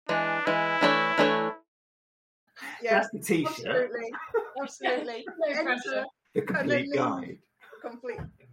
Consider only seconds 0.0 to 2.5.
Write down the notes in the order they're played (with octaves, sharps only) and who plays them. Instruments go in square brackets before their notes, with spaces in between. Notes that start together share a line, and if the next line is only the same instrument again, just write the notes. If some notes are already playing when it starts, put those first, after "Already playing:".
[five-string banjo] E3 G#3 [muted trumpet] D4
[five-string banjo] E3 G#3 [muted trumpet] E4
[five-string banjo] E3 A3 D4 A4 C#5
E3 A3 D4 A4 C#5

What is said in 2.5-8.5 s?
Yeah, That's the T-shirt. absolutely, absolutely. No pressure. The complete then guide, complete.